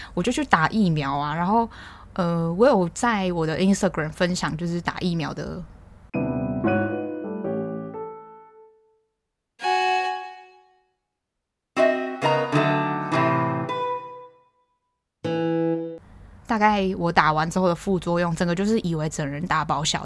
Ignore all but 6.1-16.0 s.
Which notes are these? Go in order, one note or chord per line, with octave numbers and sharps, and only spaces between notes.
D#1 C3 G3 B3 D4 D#7
G#2 E4 F#4 C#5 F#6 D#7
D#4 F4 B4
G3 A3
A1 G4 C#5
A4
F#4 G#5
C4 F#4 D#5 E5
C#3 B3 A#4 D#5 A#5
D3 D#3 F#3 A3
A2 C3 E3
B4
E3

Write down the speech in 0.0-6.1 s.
我就去打疫苗啊。然后，呃，我有在我的 Instagram 分享，就是打疫苗的